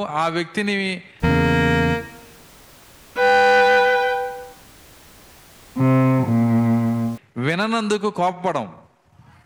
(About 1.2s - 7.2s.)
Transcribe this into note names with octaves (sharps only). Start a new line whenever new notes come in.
E2 C#3 A#3
B4 G5
C3
A#2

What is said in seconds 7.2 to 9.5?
విననందుకు కోపపడం.